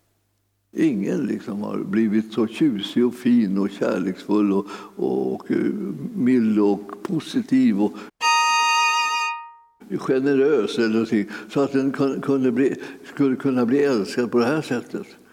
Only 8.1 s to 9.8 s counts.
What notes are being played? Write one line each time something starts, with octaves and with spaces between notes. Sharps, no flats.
A#5 D#6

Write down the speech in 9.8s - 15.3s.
generös eller så att den kunde bli, skulle kunna bli älskad på det här sättet.